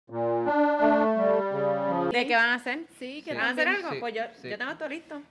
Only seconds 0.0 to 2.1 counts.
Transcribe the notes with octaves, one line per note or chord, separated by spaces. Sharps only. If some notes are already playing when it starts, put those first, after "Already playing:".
A#2
D4
A3
G3
C#3
F3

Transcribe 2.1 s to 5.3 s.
¿De qué van a hacer? Sí, que ¿Van a hacer también, algo? Sí, pues yo, sí. yo tengo todo listo.